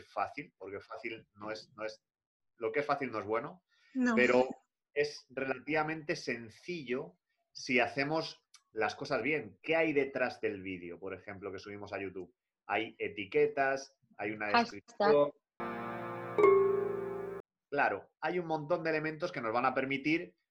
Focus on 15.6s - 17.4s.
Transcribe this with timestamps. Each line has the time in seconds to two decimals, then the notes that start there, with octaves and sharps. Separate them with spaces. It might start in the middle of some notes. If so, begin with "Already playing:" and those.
Already playing: C2 A#2 F3
16.38 G#4
16.43 G4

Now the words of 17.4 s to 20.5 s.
Claro, hay un montón de elementos que nos van a permitir